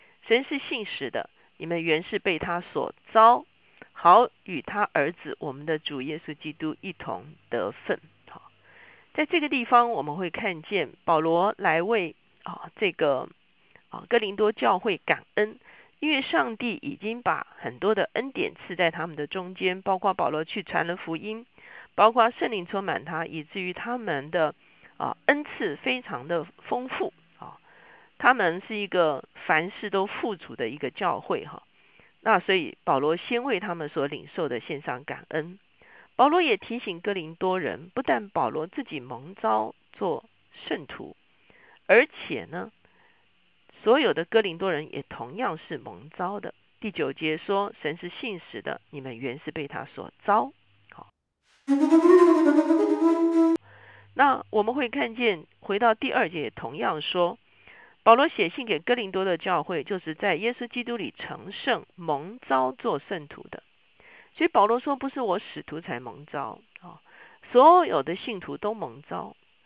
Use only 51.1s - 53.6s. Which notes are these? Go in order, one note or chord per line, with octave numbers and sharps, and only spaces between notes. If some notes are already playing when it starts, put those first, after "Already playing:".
C#4
D#4
E4
F4
F#4
F4
E4
D#4
D4
D#4
E4
G#4
D#4
E4
E4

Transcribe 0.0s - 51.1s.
神是信实的，你们原是被他所招，好与他儿子我们的主耶稣基督一同得份。好，在这个地方我们会看见保罗来为啊这个啊哥林多教会感恩，因为上帝已经把很多的恩典赐在他们的中间，包括保罗去传了福音，包括圣灵充满他，以至于他们的。啊，恩赐非常的丰富啊，他们是一个凡事都富足的一个教会哈。那所以保罗先为他们所领受的献上感恩。保罗也提醒哥林多人，不但保罗自己蒙召做圣徒，而且呢，所有的哥林多人也同样是蒙召的。第九节说，神是信实的，你们原是被他所召。